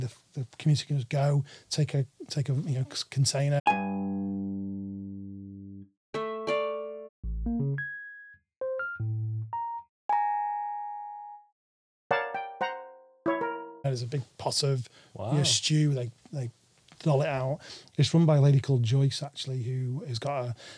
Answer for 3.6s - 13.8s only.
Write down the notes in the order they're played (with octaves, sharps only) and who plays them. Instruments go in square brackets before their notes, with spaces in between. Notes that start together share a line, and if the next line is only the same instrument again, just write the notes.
[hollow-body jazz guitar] G2 G#5
[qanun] A3 E5
A3 D5 F5
[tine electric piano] A1
A#3
C#3
G#6
C5
F6
A2
A#5
[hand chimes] G#5 A#5
[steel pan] A#4 C#5 D5 F5 F#5 A5
G5
C5 F#5 A#5
E4 C#5
A#4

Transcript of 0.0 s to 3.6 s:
The, the community can just go take a take a you know container.